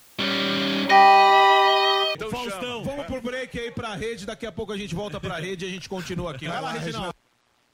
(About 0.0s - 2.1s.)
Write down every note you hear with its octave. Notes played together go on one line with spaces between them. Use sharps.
G3 C#4
G4 D#5 G5 B5 A#6